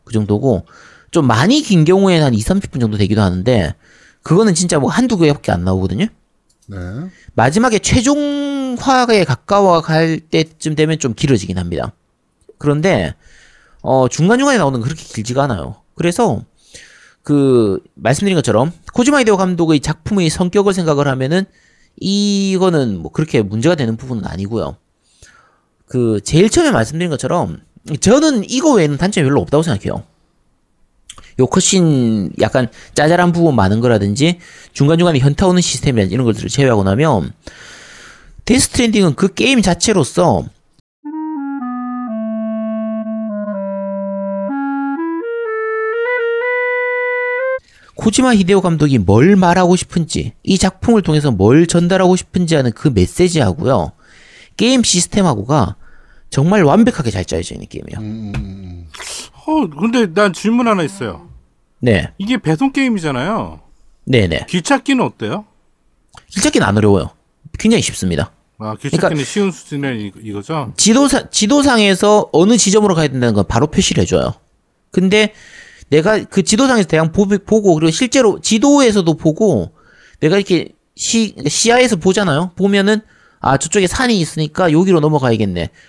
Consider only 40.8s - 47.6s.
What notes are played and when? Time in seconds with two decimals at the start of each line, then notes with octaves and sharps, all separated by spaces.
41.05 D4
41.12 D#4
41.36 C#4
41.60 B3
42.08 A3
43.04 A3
43.29 G#3
43.46 G#3
43.53 G3
44.49 C#4
44.97 E4
45.21 A#4
45.46 A4
45.93 A#4
46.06 B4
46.18 A#4
46.41 B4
47.39 C5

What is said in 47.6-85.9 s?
코지마 히데오 감독이 뭘 말하고 싶은지 이 작품을 통해서 뭘 전달하고 싶은지 하는 그 메시지하고요 게임 시스템하고가 정말 완벽하게 잘 짜여져 있는 게임이에요. 어, 근데 난 질문 하나 있어요. 네, 이게 배송 게임이잖아요. 네, 네. 길 찾기는 어때요? 길찾기는 안 어려워요. 굉장히 쉽습니다. 아, 길 그러니까- 쉬운 수준의 이- 이거죠? 지도사, 지도상에서 어느 지점으로 가야 된다는 건 바로 표시를 해줘요. 근데 내가 그 지도상에서 대강 보, 보고, 그리고 실제로 지도에서도 보고, 내가 이렇게 시, 시야에서 보잖아요? 보면은, 아, 저쪽에 산이 있으니까 여기로 넘어가야겠네.